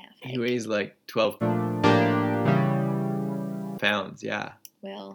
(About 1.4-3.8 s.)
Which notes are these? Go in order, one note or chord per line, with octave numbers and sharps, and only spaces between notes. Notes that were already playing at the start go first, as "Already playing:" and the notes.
Already playing: A#2 F3 A3 D4
A2 F3 A#3 D4 G4
C#3 E3 G3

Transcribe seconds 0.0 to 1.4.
half. he weighs like 12